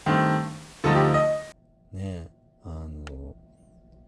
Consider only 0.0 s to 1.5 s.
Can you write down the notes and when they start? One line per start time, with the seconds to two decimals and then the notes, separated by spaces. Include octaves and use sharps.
0.06 G2 D#3 A3 C4
0.84 D2 D3 F3 A3 D#4 A4
0.95 G4
1.14 D#5